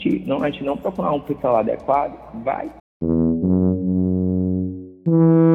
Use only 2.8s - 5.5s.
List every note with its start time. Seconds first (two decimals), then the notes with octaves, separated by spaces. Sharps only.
3.01 E2
3.42 F#2
3.83 F#2
5.07 E3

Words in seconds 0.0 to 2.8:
não, a gente não procurar um profissional adequado, vai